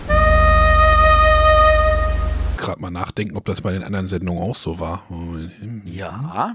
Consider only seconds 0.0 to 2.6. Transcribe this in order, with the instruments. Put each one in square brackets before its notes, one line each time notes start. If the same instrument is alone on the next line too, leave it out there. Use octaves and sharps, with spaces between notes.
[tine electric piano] A1 D#2 [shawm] D#5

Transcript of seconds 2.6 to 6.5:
gerade mal nachdenken, ob das bei den anderen Sendungen auch so war. Ja,